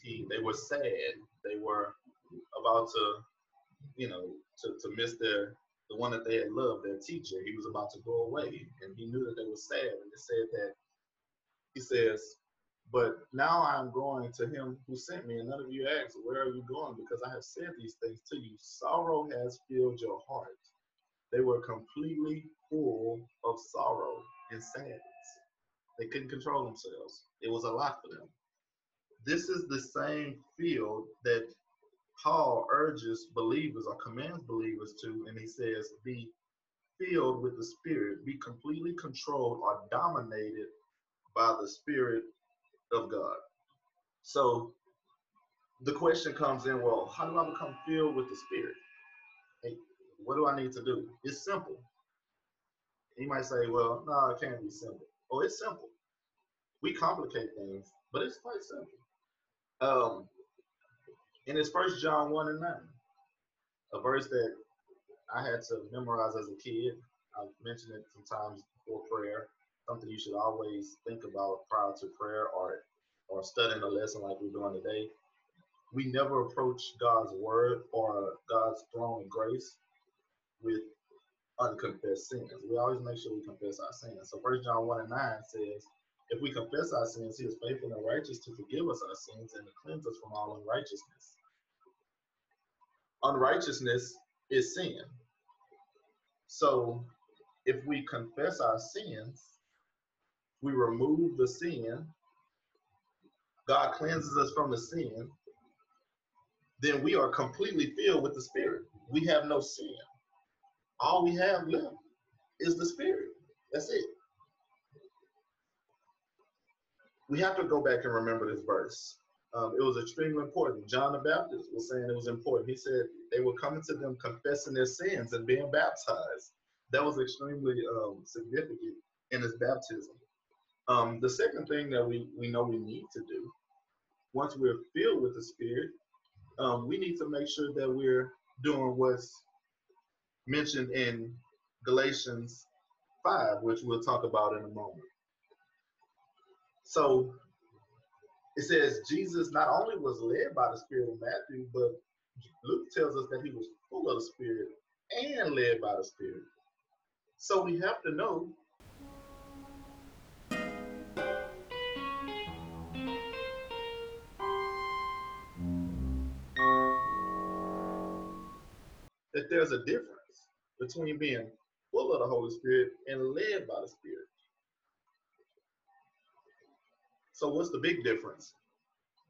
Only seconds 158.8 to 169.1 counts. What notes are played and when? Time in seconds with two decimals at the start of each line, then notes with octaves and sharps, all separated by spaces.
158.98 C#4
160.51 G#3 B3 D#4 D#5 F5
161.17 F#4 G#4 C5 D5 G5
161.71 B4
161.96 C#4
162.28 G#4
162.47 E2
162.95 C4
163.07 A#4
163.33 C5
163.71 A#4
164.40 G4 B5 C6
165.56 F2
165.89 C2
166.56 C3 C#6 A#6
167.03 F#1